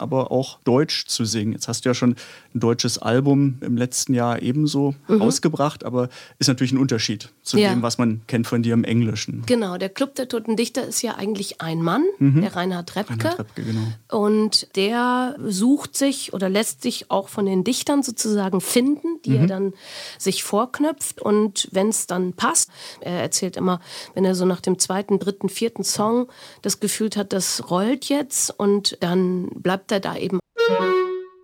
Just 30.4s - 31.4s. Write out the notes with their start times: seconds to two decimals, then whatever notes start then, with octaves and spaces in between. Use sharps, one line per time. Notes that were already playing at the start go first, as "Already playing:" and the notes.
30.58 A#4
30.69 F#3
30.79 F#4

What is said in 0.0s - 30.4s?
aber auch Deutsch zu singen. Jetzt hast du ja schon ein deutsches Album im letzten Jahr ebenso mhm. rausgebracht, aber ist natürlich ein Unterschied zu ja. dem, was man kennt von dir im Englischen. Genau, der Club der Toten Dichter ist ja eigentlich ein Mann, mhm. der Reinhard Repke. Reinhard Repke genau. Und der sucht sich oder lässt sich auch von den Dichtern sozusagen finden, die mhm. er dann sich vorknöpft. Und wenn es dann passt, er erzählt immer, wenn er so nach dem zweiten, dritten, vierten Song das Gefühl hat, das rollt jetzt und dann bleibt er da eben